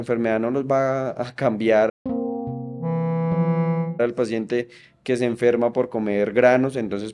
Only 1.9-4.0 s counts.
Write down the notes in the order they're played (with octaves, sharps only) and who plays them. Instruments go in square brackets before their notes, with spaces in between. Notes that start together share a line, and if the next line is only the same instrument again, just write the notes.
[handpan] A#3 C4
C3
[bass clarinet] E3
[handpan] F3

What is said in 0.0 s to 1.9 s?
enfermedad no los va a cambiar